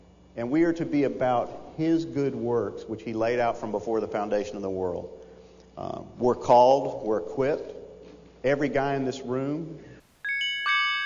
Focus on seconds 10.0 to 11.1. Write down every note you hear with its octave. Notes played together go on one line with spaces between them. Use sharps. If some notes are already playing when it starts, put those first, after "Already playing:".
G#6 C#7
F#7
D6 G6 G#6 C#7